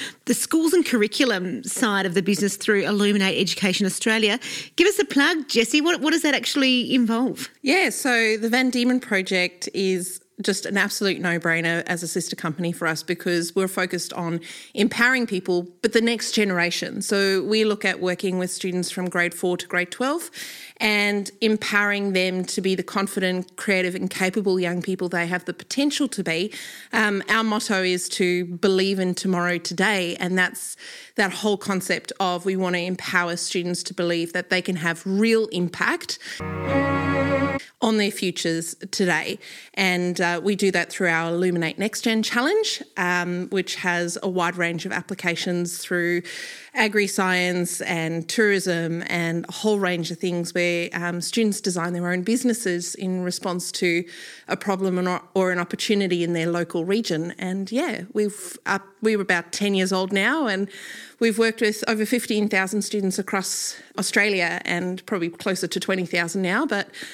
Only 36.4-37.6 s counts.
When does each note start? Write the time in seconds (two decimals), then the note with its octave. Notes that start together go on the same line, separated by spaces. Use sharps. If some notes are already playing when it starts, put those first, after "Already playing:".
Already playing: F#2 D#3 F#3
36.66 C#4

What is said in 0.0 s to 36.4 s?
the schools and curriculum side of the business through Illuminate Education Australia. Give us a plug, Jesse. What what does that actually involve? Yeah, so the Van Diemen project is just an absolute no brainer as a sister company for us because we're focused on empowering people, but the next generation. So we look at working with students from grade four to grade 12 and empowering them to be the confident, creative, and capable young people they have the potential to be. Um, our motto is to believe in tomorrow today, and that's that whole concept of we want to empower students to believe that they can have real impact